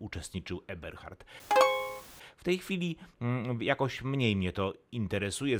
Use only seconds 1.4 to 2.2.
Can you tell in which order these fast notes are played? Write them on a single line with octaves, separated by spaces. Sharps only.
G#4 C5 C#6